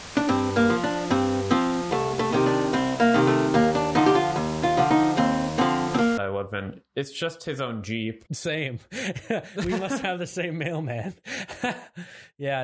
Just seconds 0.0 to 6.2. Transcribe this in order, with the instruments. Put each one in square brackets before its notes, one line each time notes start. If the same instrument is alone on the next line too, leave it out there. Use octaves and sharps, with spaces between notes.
[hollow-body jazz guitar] D4
G2 C4
A#3
F3
D4
G2 C4
F3 C4
C2 A3
A3
C3 D#3
D4
C2 C4
A#3
C3 D#3
A3
D#2 A#3
D4
D3 F3 D#4
G4
F4
D#2
F4
D3 F3
D#4
D#2 C4
D3 F3 C4
C4
A#3